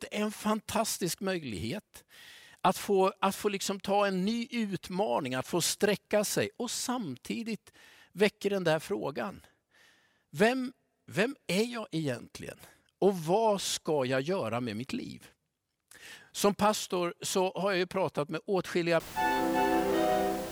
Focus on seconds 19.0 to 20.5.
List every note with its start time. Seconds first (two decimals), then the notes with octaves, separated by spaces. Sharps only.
19.16 E3 G3 C4 F#5 A5
19.54 F#5 A5
19.91 D#5 F#5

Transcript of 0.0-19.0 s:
är en fantastisk möjlighet. Att få, att få liksom ta en ny utmaning, att få sträcka sig och samtidigt väcker den där frågan. Vem, vem är jag egentligen? Och vad ska jag göra med mitt liv? Som pastor så har jag pratat med åtskilliga